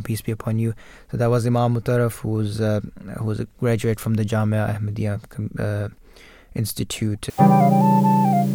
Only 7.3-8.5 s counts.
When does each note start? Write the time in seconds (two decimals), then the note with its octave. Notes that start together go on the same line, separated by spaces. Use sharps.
7.38 C#3 E3 G3 D4 G5
7.50 G5
7.61 F5
7.71 G5
7.81 A5
8.03 A5
8.25 G5
8.33 F5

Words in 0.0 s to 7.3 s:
peace be upon you. So that was Imam Mutaraf, who's uh, who's a graduate from the Jamia Ahmadiyya uh, Institute